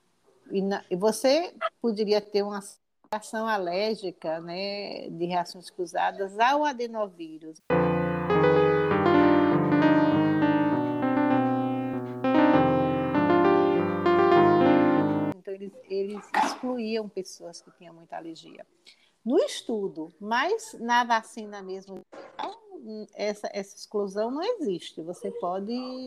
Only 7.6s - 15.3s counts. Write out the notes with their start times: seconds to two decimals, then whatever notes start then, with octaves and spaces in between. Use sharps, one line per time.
7.70 F2 D3 F3 B4
8.30 F2 G#4
8.35 D#3
8.43 B4
8.56 G#4
8.91 G2 D#3 G4
9.06 F4
9.14 D4
9.21 D#4
9.51 G2 D3 F3
9.72 D4
9.82 D#4
10.12 G#2 D#3
10.42 D4
10.72 B2
11.02 C4
11.17 D4
11.30 B2 C4
11.93 B2
12.24 C4
12.34 D#4
12.38 D4
12.53 F2 C3 D#3 C4
13.14 G#2 F3 D4
13.30 F4
13.45 G4
13.75 G2 F3
14.06 F4
14.19 G4
14.31 G#2 D#3 F4
14.61 C4
14.66 D4
14.96 G#2 D#3